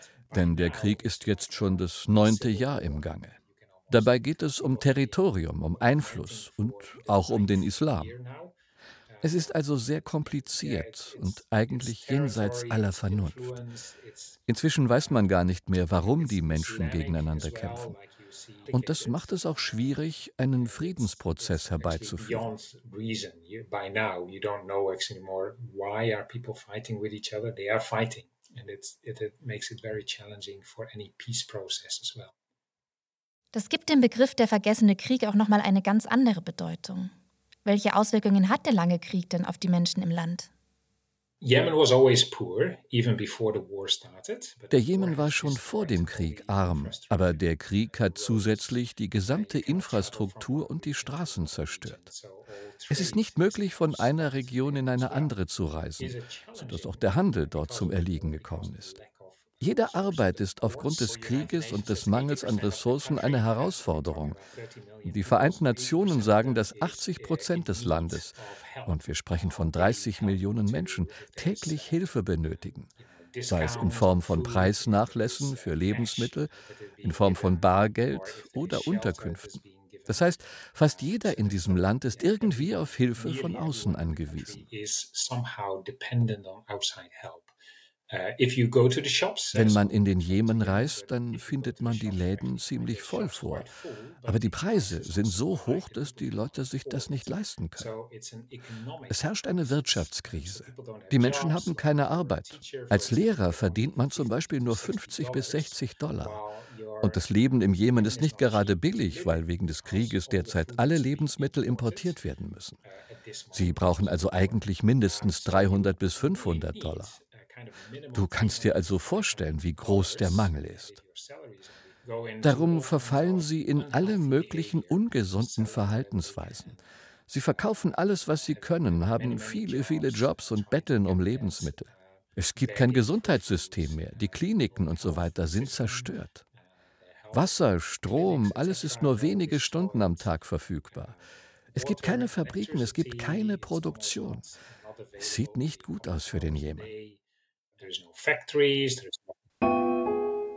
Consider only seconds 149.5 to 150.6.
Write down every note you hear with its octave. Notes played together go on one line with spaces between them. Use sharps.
B3 F4 E5 G5 C#6 D#7
G#4